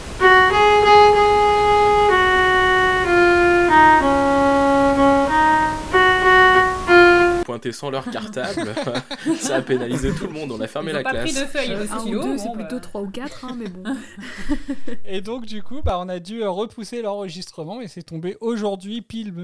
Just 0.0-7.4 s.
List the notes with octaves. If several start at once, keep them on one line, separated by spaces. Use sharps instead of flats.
F#4
G#4
G#4
G#4
F#4
F4
D#4
C#4
C#4
D#4
F#4
F#4
F4